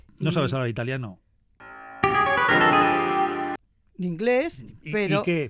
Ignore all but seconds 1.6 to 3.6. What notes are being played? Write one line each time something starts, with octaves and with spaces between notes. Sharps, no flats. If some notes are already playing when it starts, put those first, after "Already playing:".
Already playing: A1
G4
G#4
C#5
B4
G2 D3 F3 G#3 C4 A#4
A4
G#4
G4